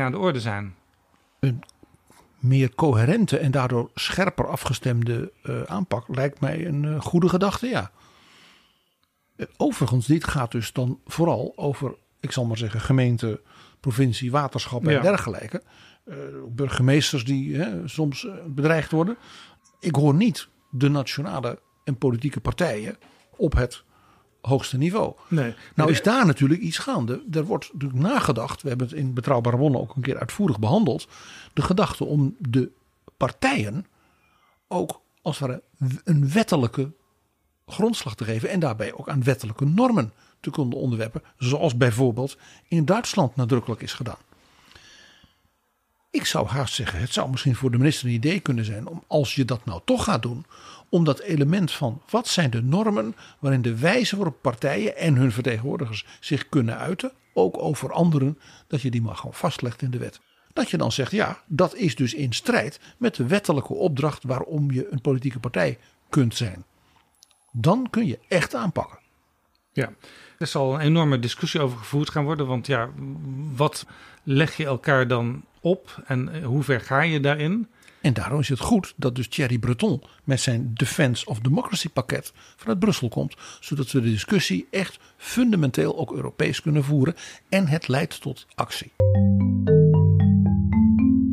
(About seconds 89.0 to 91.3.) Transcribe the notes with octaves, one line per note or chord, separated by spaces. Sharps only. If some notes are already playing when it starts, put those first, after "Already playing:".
Already playing: G2 C5
G3
B3
D#3 A4
G2
G3
E2
A3
C4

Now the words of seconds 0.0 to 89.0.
aan de orde zijn. Een meer coherente en daardoor scherper afgestemde eh, aanpak lijkt mij een eh, goede gedachte, ja. Eh, Overigens, dit gaat dus dan vooral over, ik zal maar zeggen, gemeente, provincie, waterschap en Ja. dergelijke. Burgemeesters die hè, soms bedreigd worden. Ik hoor niet de nationale en politieke partijen op het hoogste niveau. Nee. Nou is daar natuurlijk iets gaande. Er wordt natuurlijk nagedacht. We hebben het in Betrouwbare Bronnen ook een keer uitvoerig behandeld. De gedachte om de partijen ook als het ware een wettelijke grondslag te geven. En daarbij ook aan wettelijke normen te kunnen onderwerpen. Zoals bijvoorbeeld in Duitsland nadrukkelijk is gedaan. Ik zou haast zeggen, het zou misschien voor de minister een idee kunnen zijn om als je dat nou toch gaat doen, om dat element van wat zijn de normen waarin de wijze waarop partijen en hun vertegenwoordigers zich kunnen uiten, ook over anderen, dat je die maar gewoon vastlegt in de wet. Dat je dan zegt, ja, dat is dus in strijd met de wettelijke opdracht waarom je een politieke partij kunt zijn. Dan kun je echt aanpakken. Ja, er zal een enorme discussie over gevoerd gaan worden. Want ja, wat leg je elkaar dan op en eh, hoe ver ga je daarin? En daarom is het goed dat dus Thierry Breton met zijn Defense of Democracy pakket vanuit Brussel komt. Zodat we de discussie echt fundamenteel ook Europees kunnen voeren. En het leidt tot actie.